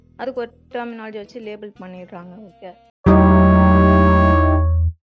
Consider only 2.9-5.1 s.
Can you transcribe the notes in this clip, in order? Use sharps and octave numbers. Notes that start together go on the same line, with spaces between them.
E2 F#3 G#3 A3 D#4 E4 G4 C#5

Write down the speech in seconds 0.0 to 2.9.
அதுக்கு ஒரு டெர்மினாலஜி வச்சு லேபிள் பண்ணிடுறாங்க ஓகே